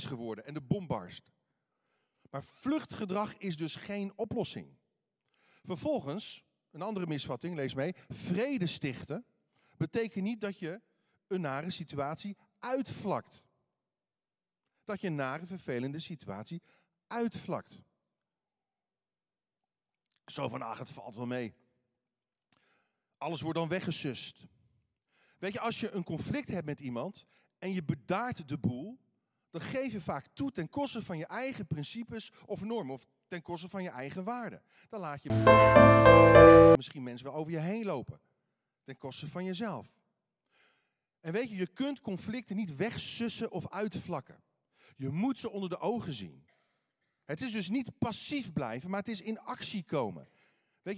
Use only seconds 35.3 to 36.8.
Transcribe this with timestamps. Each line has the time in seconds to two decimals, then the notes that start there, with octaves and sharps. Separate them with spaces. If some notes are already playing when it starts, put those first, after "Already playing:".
Already playing: A2
35.47 A3 C5
35.76 A2 D5
36.05 E3 C5
36.35 E3 D5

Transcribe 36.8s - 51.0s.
misschien mensen wel over je heen lopen, ten koste van jezelf. En weet je, je kunt conflicten niet wegsussen of uitvlakken. Je moet ze onder de ogen zien. Het is dus niet passief blijven, maar het is in actie komen. Weet